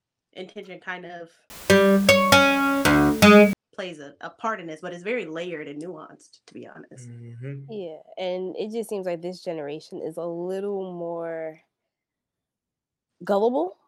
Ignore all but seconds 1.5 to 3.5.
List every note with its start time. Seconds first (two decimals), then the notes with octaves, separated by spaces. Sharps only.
1.70 G3
2.09 C#5
2.32 C#4
2.85 D2
3.22 G#3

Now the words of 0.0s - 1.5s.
intention kind of